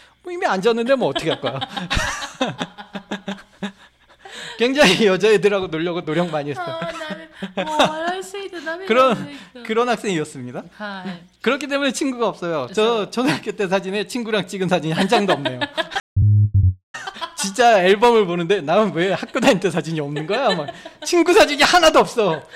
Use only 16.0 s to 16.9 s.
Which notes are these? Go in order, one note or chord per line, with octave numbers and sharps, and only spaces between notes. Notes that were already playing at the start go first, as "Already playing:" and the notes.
G2
G#2
G2
F#2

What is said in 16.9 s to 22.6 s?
진짜 앨범을 보는데 나는 왜 학교 다닐 때 사진이 없는 거야? 막 친구 사진이 하나도 없어.